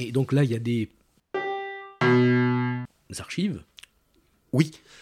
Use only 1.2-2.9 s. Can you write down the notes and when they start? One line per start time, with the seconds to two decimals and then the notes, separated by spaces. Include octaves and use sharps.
1.34 G4
2.01 B2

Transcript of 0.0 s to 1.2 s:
Et donc là, il y a des